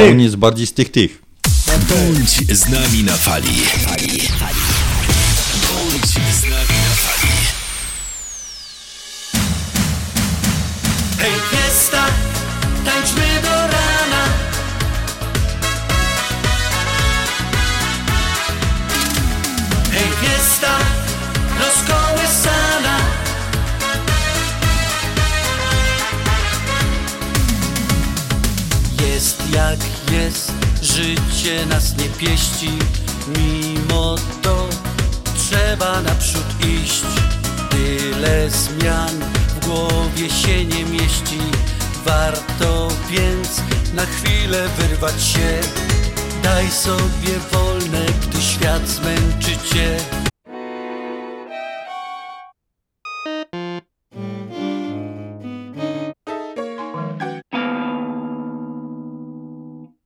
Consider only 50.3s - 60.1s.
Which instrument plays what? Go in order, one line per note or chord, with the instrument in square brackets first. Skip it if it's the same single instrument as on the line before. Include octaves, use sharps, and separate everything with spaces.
[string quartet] B3 D#4 F4 F#4 A4 B4
D#5 E5 G5
F#5 G5 C#6
[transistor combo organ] D#6
D#4
F3
[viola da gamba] A2 G3
G3 D4 F4
G#2
B3
D3 C#4 D#4
[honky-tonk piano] D#4 A4 E5 [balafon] G#4
[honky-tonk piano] A#3 C#5
[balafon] D#4 G#5 C6
D#3 F3 G#3
[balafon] C#4 F#4 B4 [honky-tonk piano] F#5 G5 G#6
[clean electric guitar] D#2 B3 B4 F5